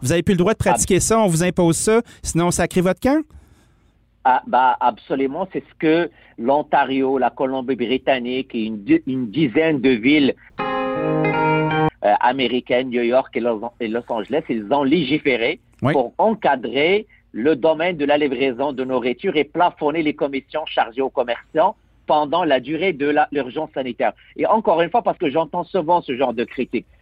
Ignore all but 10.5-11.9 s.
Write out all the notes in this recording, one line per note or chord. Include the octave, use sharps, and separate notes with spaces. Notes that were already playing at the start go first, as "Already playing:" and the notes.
C4 G#4
D#3
G#4
D#3 A#4
D#3 G5